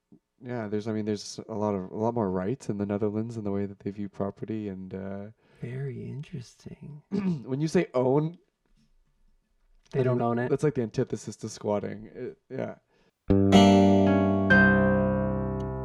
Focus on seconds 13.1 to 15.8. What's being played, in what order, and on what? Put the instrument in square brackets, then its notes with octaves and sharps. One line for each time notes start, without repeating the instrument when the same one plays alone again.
[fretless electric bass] G2
[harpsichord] G3 A#3 D4 [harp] E5
[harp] C#4
C2 C5 G6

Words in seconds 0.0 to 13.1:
yeah. There's I mean there's a lot of a lot more rights in the Netherlands in the way that they view property and uh, Very interesting. when you say own, They don't own it. that's like the antithesis to squatting. It, yeah,